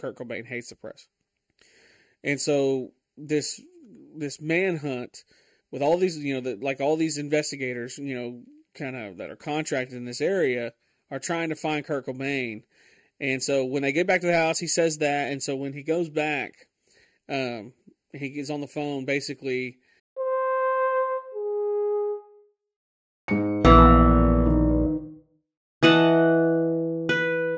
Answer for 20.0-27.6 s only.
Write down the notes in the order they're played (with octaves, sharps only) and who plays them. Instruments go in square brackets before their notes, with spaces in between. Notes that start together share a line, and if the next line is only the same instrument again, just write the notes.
[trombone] C5
G#4
[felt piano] G#2 C#7
[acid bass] A#1 [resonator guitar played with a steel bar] E3 [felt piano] B3
[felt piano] D#3
[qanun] E3 D#5 F#5 A5
B4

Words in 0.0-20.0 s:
Kurt Cobain hates the press, and so this this manhunt with all these you know the, like all these investigators you know kind of that are contracted in this area are trying to find Kurt Cobain. And so when they get back to the house, he says that. And so when he goes back, um, he gets on the phone. Basically,